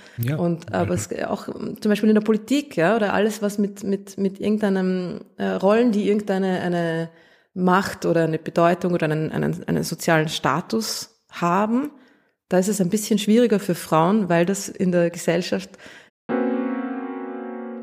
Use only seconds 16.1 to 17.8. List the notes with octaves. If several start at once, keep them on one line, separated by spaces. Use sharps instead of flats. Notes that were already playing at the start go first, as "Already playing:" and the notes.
A#3 C4 C#4 F#4 B4